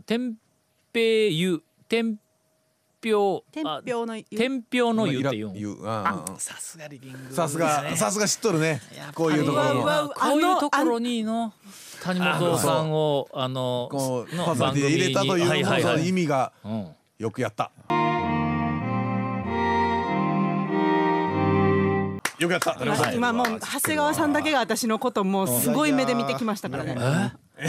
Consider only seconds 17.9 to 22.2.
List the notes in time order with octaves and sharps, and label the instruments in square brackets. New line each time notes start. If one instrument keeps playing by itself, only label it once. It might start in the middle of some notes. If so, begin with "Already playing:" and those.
Already playing: [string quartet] D#3 A#3 F4 A#4
F2 D#3 A#3
A#2 G3 C4
F2 F3 A#3 G4 A#4
D#3 G3 C4 F4
F3 D#4 G4 A#4
G2 D#3 C4 G4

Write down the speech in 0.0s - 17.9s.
天平湯。天平天あ平の湯。天平の湯っていう。ん言うああさすがリビングさすがさすが知っとるね。こういうところこういうところにの谷本さんをあのこうのパサリで入れたというはいはいはい。その意味がうん。よくやった。